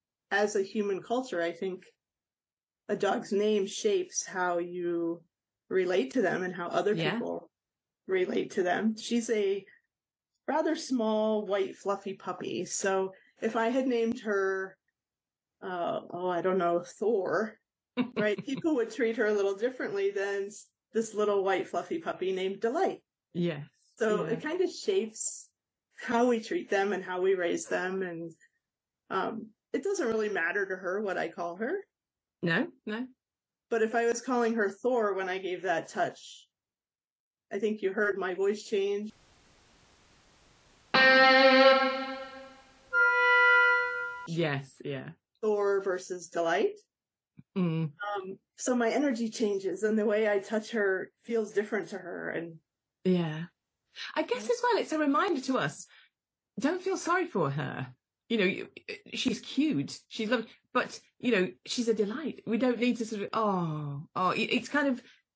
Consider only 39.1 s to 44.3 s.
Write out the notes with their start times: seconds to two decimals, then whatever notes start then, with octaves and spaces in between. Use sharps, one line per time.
40.95 C4
42.94 B4 F6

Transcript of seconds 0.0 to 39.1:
as a human culture, I think a dog's name shapes how you relate to them and how other yeah. people relate to them. She's a rather small, white, fluffy puppy. So if I had named her, uh, oh, I don't know, Thor, right? People would treat her a little differently than this little white fluffy puppy named Delight. Yes. So yeah. it kind of shapes how we treat them and how we raise them. And, um, it doesn't really matter to her what I call her. No, no. But if I was calling her Thor when I gave that touch, I think you heard my voice change.